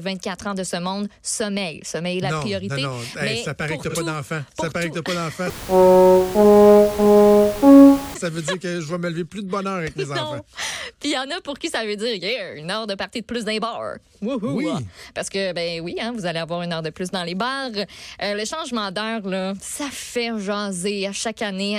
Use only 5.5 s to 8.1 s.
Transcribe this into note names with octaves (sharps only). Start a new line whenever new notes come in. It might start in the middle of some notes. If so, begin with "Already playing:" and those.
F#3
G#3
G#3
C#4